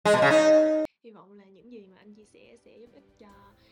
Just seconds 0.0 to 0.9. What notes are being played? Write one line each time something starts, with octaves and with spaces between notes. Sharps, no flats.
G#3
B2
C#3
D#4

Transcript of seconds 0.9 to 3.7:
hy vọng là những gì mà anh chia sẻ sẽ giúp ích cho